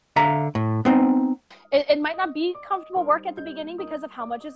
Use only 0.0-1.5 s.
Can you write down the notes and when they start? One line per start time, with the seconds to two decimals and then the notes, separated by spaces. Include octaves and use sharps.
0.16 D3 E5 F5 A#5
0.55 A2
0.85 B3 C4 D#4